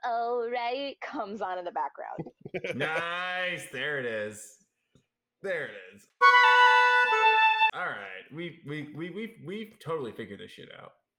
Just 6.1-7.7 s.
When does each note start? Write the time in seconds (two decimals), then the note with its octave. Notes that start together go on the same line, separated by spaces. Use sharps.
6.21 B4 C#6
6.32 B5
6.44 A5
6.55 B5
6.67 A5
7.12 A4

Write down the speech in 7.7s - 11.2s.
All right. We we we we we've totally figured this shit out.